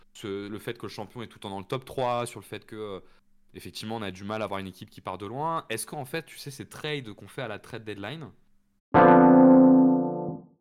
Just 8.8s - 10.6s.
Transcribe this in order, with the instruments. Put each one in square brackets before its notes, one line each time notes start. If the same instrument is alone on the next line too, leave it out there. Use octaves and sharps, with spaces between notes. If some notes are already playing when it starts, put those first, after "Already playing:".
[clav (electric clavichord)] D3 F3 B3 [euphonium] C4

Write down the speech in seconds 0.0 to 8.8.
le fait que le champion est tout le temps dans le top 3, sur le fait que effectivement on a du mal à avoir une équipe qui part de loin, est-ce qu'en fait tu sais ces trades qu'on fait à la trade deadline